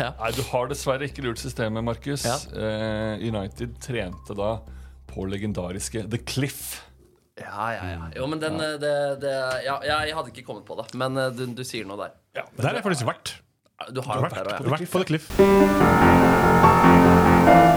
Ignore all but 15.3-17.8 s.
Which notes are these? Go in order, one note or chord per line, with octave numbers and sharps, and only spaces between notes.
G3
D4
F1
F2
F1
F1
F1 A5 C#6
F2
F1
F2
E3 D5 F5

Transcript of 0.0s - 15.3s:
Ja. Nei, du har dessverre ikke lurt systemet, Markus. Ja. Eh, United trente da på legendariske The Cliff. Ja, ja, ja. Jo, men den, eh, det, det, ja, jeg hadde ikke kommet på det. Men eh, du, du sier noe der. Der har jeg faktisk vært. Du har du har vært, òg, vært på The Cliff.